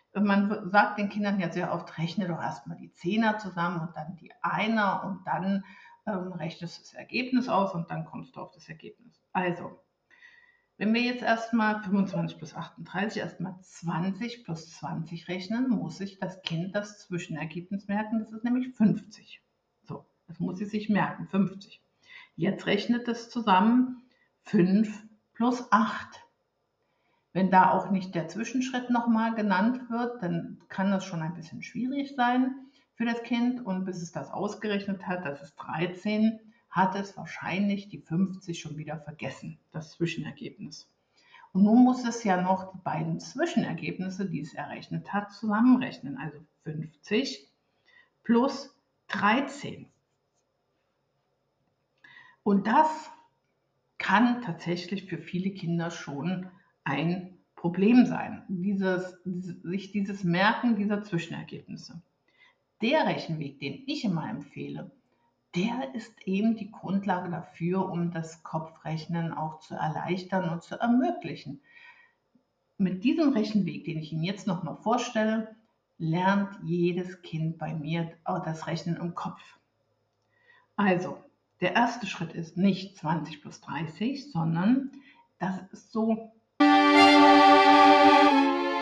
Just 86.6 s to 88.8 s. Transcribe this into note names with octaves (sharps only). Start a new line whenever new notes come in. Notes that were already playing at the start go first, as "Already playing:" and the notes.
Already playing: D4 G4
F5
G#5
G#5
C#4 F4 A4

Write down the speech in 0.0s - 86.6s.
man sagt den Kindern ja sehr oft, rechne doch erstmal die Zehner zusammen und dann die Einer und dann ähm, rechnest du das Ergebnis aus und dann kommst du auf das Ergebnis. Also, wenn wir jetzt erstmal 25 plus 38 erstmal 20 plus 20 rechnen, muss sich das Kind das Zwischenergebnis merken. Das ist nämlich 50. So, das muss sie sich merken, 50. Jetzt rechnet es zusammen 5 plus 8. Wenn da auch nicht der Zwischenschritt nochmal genannt wird, dann kann das schon ein bisschen schwierig sein für das Kind. Und bis es das ausgerechnet hat, das ist 13, hat es wahrscheinlich die 50 schon wieder vergessen, das Zwischenergebnis. Und nun muss es ja noch die beiden Zwischenergebnisse, die es errechnet hat, zusammenrechnen. Also 50 plus 13. Und das kann tatsächlich für viele Kinder schon ein Problem sein, dieses, sich dieses Merken dieser Zwischenergebnisse. Der Rechenweg, den ich immer empfehle, der ist eben die Grundlage dafür, um das Kopfrechnen auch zu erleichtern und zu ermöglichen. Mit diesem Rechenweg, den ich Ihnen jetzt nochmal vorstelle, lernt jedes Kind bei mir das Rechnen im Kopf. Also, der erste Schritt ist nicht 20 plus 30, sondern das ist so,